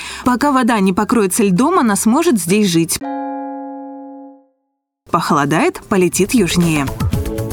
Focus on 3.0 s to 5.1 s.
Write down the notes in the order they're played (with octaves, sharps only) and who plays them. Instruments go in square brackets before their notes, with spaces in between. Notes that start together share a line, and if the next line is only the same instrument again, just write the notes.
[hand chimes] C#4 C5 F5 G#5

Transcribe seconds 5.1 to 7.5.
Похолодает, полетит южнее.